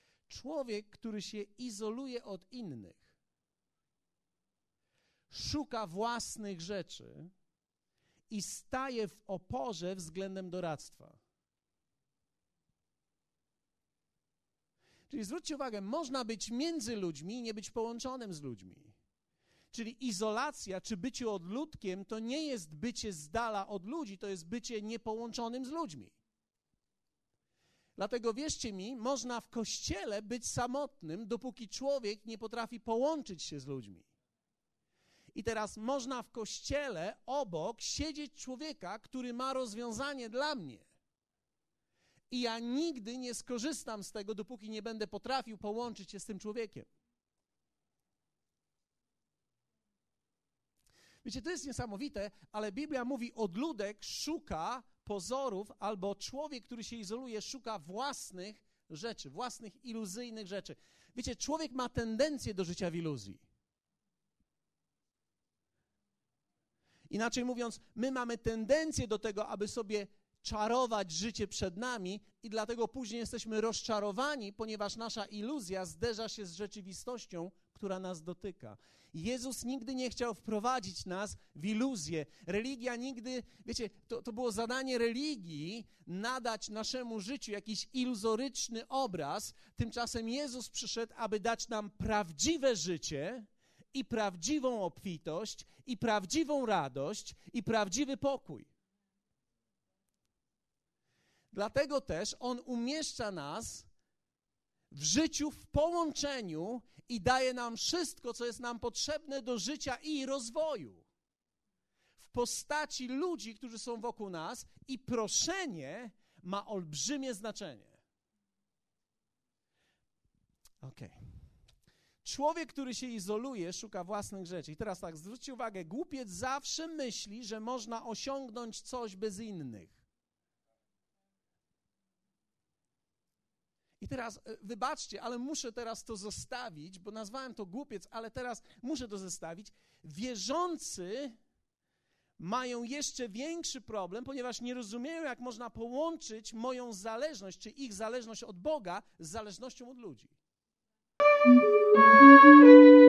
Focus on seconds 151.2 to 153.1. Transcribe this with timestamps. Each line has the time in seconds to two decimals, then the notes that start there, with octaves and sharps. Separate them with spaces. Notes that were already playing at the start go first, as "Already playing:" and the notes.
Already playing: D5
151.45 B3
151.62 G#4
151.80 G#4
151.96 A3 C#5
152.19 C#4
152.43 D4
152.66 B4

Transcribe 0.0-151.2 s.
człowiek, który się izoluje od innych, szuka własnych rzeczy i staje w oporze względem doradztwa. Czyli zwróćcie uwagę, można być między ludźmi i nie być połączonym z ludźmi. Czyli izolacja czy bycie odludkiem to nie jest bycie z dala od ludzi, to jest bycie niepołączonym z ludźmi. Dlatego wierzcie mi, można w kościele być samotnym, dopóki człowiek nie potrafi połączyć się z ludźmi. I teraz można w kościele obok siedzieć człowieka, który ma rozwiązanie dla mnie. I ja nigdy nie skorzystam z tego, dopóki nie będę potrafił połączyć się z tym człowiekiem. Wiecie, to jest niesamowite, ale Biblia mówi: odludek szuka pozorów, albo człowiek, który się izoluje, szuka własnych rzeczy, własnych iluzyjnych rzeczy. Wiecie, człowiek ma tendencję do życia w iluzji. Inaczej mówiąc, my mamy tendencję do tego, aby sobie czarować życie przed nami i dlatego później jesteśmy rozczarowani, ponieważ nasza iluzja zderza się z rzeczywistością, która nas dotyka. Jezus nigdy nie chciał wprowadzić nas w iluzję. Religia nigdy, wiecie, to, to było zadanie religii nadać naszemu życiu jakiś iluzoryczny obraz. Tymczasem Jezus przyszedł, aby dać nam prawdziwe życie i prawdziwą obfitość, i prawdziwą radość, i prawdziwy pokój. Dlatego też On umieszcza nas w życiu, w połączeniu i daje nam wszystko, co jest nam potrzebne do życia i rozwoju. W postaci ludzi, którzy są wokół nas, i proszenie ma olbrzymie znaczenie. Ok. Człowiek, który się izoluje, szuka własnych rzeczy. I teraz tak, zwróćcie uwagę, głupiec zawsze myśli, że można osiągnąć coś bez innych. I teraz, e, wybaczcie, ale muszę teraz to zostawić, bo nazwałem to głupiec, ale teraz muszę to zostawić. Wierzący mają jeszcze większy problem, ponieważ nie rozumieją, jak można połączyć moją zależność, czy ich zależność od Boga z zależnością od ludzi.